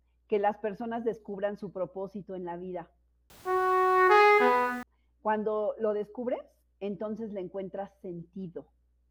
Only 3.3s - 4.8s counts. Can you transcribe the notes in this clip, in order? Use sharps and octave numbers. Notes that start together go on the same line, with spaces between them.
F#4
G#4
B3